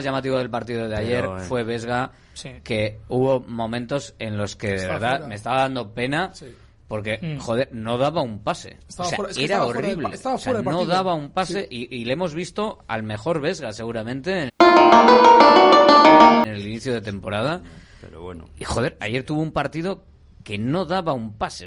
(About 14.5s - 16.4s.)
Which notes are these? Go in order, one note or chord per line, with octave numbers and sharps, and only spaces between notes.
F4
D#3
A#3
B4
A#4
D4
F#4
D5
D4
D#3
A#3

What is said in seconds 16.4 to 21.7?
el inicio de temporada. Pero bueno. Y joder, ayer tuvo un partido que no daba un pase.